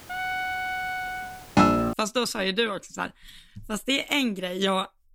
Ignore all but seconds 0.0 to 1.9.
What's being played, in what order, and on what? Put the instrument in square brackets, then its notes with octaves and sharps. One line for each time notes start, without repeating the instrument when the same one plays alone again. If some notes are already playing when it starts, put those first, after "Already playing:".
[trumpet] F#5
[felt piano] A#1 E6 [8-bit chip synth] G3 D4 G#5